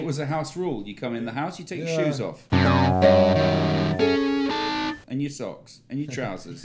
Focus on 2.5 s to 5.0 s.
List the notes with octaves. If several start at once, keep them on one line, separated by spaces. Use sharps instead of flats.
F#2 C3 D4
D5 G#5
G2 C#5 D#5
D#3 G3
C#4 G#4 A4
D#4 A5